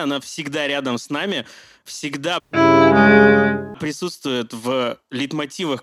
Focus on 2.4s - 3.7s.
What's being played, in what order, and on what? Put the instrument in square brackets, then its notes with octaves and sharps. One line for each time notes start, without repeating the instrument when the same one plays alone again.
[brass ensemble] G2 C#3 [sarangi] E4
[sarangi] G#3